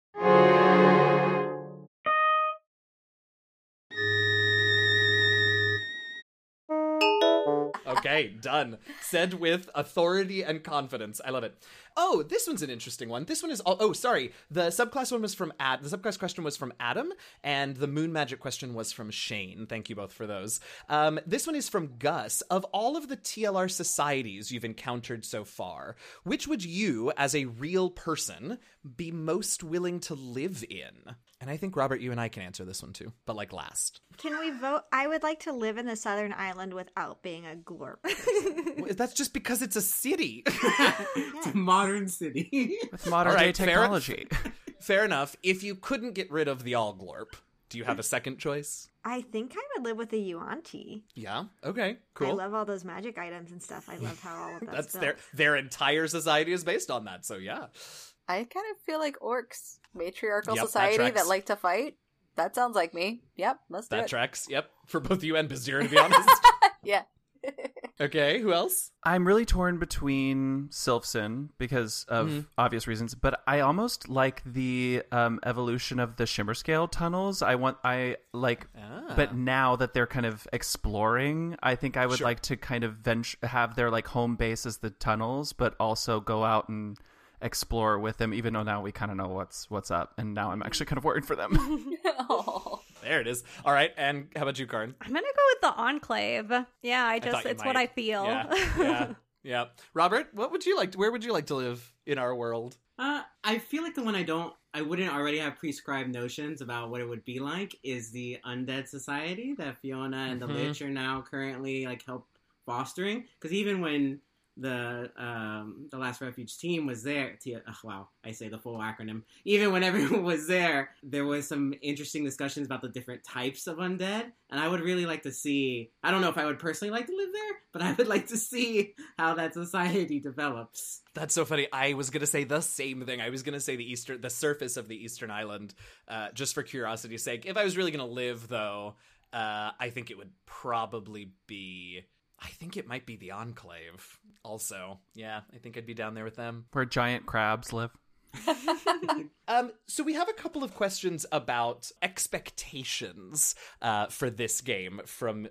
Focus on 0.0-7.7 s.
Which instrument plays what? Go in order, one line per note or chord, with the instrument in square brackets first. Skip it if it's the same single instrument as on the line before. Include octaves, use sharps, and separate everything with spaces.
[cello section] D3 F#3 F4 F#4 G#4 C5
[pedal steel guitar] D#5
[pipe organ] G#2 G#4 A6 [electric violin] A#6
[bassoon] D#4
[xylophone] G#4 A5 D#7
[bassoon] E4 [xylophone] B4 D5
[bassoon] D3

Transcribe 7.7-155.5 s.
Okay, done. Said with authority and confidence. I love it. Oh, this one's an interesting one. This one is oh, oh sorry. The subclass one was from Ad. The subclass question was from Adam, and the moon magic question was from Shane. Thank you both for those. Um, this one is from Gus. Of all of the TLR societies you've encountered so far, which would you, as a real person, be most willing to live in? And I think Robert, you and I can answer this one too, but like last. Can we vote? I would like to live in the southern island without being a glorp. Well, That's just because it's a city. It's a modern city. With modern All day right, fair- technology. Fair enough. If you couldn't get rid of the Allglorp, do you have a second choice? I think I would live with a Yuan-Ti. Yeah. Okay. Cool. I love all those magic items and stuff. I love how all of that's, That's built. their their entire society is based on that. So yeah. I kind of feel like orcs, matriarchal Yep, society that, tracks. like to fight. That sounds like me. Yep, let's do That it. tracks. Yep. For both you and Bazir, to be honest. yeah. okay. Who else? I'm really torn between Sylphson because of Mm-hmm. obvious reasons, but I almost like the um, evolution of the Shimmer Scale tunnels. I want, I like, Ah. but now that they're kind of exploring, I think I would Sure. like to kind of venture, have their like home base as the tunnels, but also go out and explore with them. Even though now we kind of know what's what's up, and now I'm actually kind of worried for them. oh. There it is. All right. And how about you, Karin? I'm gonna go with the enclave. Yeah, I just you it's what. I feel. Yeah. Yeah. yeah. Robert, what would you like? To, where would you like to live in our world? Uh, I feel like the one I don't, I wouldn't already have prescribed notions about what it would be like is the undead society that Fiona and the Mhm. Lich are now currently like help fostering. Because even when the um, the last refuge team was there, T- ugh, wow, I say the full acronym. Even when everyone was there, there was some interesting discussions about the different types of undead, and I would really like to see. I don't know if I would personally like to live there, but I would like to see how that society develops. That's so funny. I was gonna say the same thing. I was gonna say the eastern, the surface of the eastern island, uh, just for curiosity's sake. If I was really gonna live, though, uh, I think it would probably be. I think it might be the enclave. Also, yeah, I think I'd be down there with them. Where giant crabs live. Um, so we have a couple of questions about expectations uh, for this game from